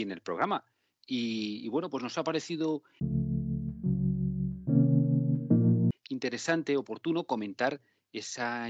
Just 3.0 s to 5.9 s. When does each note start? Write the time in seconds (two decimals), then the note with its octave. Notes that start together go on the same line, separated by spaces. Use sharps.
3.01 C#2 C#3 F3 A3
3.84 C#2 C#3 F#3
4.67 C3 D#3 A#3 C#4
5.51 A#2 F3 A#3 D#4